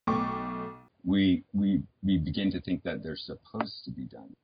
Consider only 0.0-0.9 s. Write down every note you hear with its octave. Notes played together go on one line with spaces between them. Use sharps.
B1 A3 G5 C#6 D6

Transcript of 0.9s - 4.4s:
we we we begin to think that they're supposed to be done